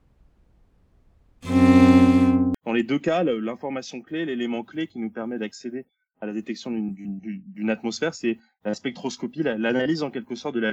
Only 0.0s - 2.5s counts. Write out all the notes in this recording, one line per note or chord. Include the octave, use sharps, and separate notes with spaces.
F#2 C4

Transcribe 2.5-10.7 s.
Dans les deux cas, l'information clé, l'élément clé qui nous permet d'accéder à la détection d'une- atmosphère, c'est la spectroscopie, la- l'analyse en quelque sorte de la